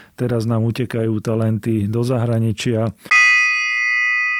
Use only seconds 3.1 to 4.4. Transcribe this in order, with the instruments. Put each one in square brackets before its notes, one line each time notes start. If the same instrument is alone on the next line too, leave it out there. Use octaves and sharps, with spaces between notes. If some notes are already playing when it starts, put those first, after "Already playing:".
[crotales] D#6 B6 C7 D#7